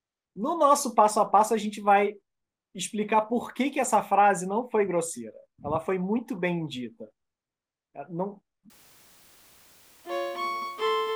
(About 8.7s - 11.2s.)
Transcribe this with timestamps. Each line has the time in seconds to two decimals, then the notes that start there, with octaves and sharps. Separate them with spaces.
10.05 F4 C#5
10.37 C#6
10.78 A4 C6